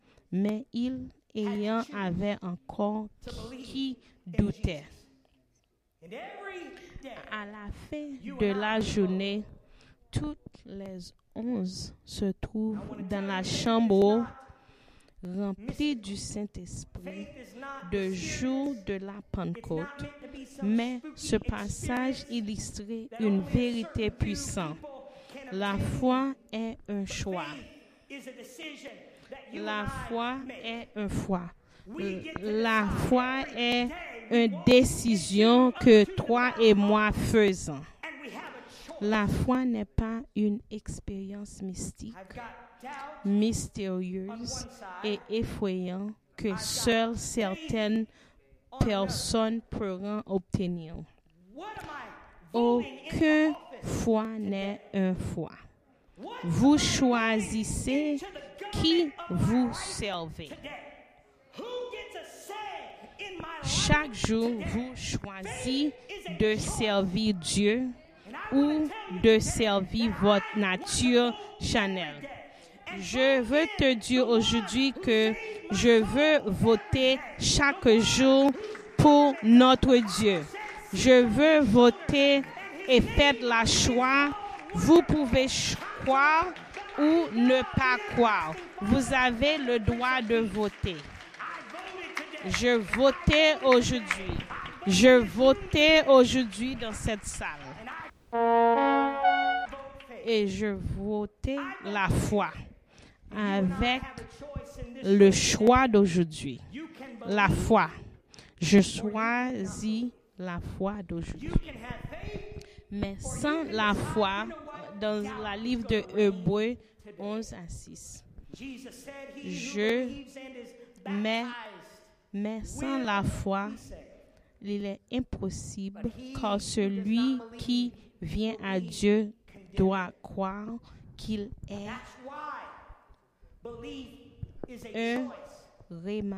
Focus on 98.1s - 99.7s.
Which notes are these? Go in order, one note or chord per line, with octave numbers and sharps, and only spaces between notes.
A#3
C#4
F#5